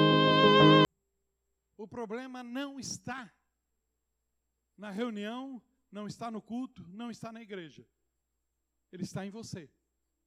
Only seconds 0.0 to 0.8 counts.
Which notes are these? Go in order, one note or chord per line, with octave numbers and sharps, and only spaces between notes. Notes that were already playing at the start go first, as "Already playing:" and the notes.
Already playing: D#3 G#3 C5
C4
D#4
G#3
D#3